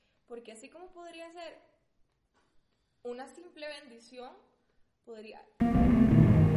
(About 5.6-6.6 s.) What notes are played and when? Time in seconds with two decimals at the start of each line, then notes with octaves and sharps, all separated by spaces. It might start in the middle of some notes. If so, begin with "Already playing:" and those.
5.61 A#3
5.74 D1 C2 G3 B3
5.91 A3
6.11 A#2 D#3 E3
6.24 G2 G#3
6.36 D#3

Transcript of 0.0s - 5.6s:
Porque así como podría ser una simple bendición, podría...